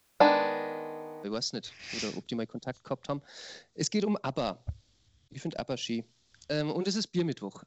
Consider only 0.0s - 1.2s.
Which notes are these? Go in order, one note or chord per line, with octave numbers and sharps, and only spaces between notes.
D#3 G#3 B3 D4